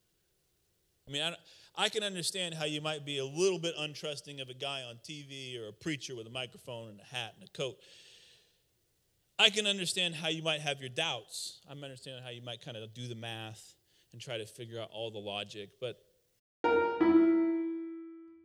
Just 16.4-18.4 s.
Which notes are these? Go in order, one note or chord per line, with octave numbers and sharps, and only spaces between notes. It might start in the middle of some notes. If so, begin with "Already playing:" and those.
A#4
E4